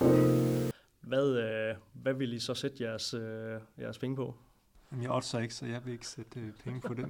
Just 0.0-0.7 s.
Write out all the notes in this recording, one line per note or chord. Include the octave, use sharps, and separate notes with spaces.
C3 F3 A#3 D#4 A4 C5